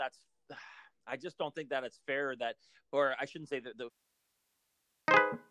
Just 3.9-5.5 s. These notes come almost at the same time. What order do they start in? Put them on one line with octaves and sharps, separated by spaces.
D#4 C5 G#4 B4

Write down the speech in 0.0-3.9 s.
that's, I just don't think that it's fair that, or I shouldn't say that the